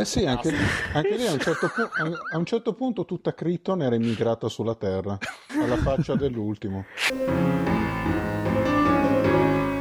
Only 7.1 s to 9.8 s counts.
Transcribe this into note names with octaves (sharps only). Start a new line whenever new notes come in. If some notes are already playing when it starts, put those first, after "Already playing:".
Already playing: C4
F2 C#3 E3
A1
G#2 E3
A1 C4
D4
G#2 E3 C#4
C4
G#1 C#4